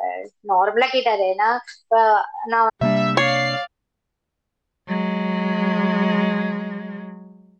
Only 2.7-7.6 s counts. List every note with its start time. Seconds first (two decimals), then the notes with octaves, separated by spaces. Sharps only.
2.81 C3 G3 A#3 D4 E5
3.17 C#5 D5 F5 C7
4.88 F#3 G#3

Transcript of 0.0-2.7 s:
நார்மலா கேட்டாரு. ஏன்னா நான்